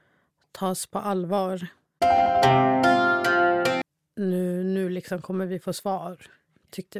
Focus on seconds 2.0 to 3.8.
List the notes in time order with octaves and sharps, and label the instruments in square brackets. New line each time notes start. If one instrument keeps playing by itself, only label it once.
[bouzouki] C4 [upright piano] F5
[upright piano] G5
F5
G5
F5
[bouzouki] C3 [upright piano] G5
[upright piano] F5
[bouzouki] F4 [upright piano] F5
[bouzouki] F3
C4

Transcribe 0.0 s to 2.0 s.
tas på allvar.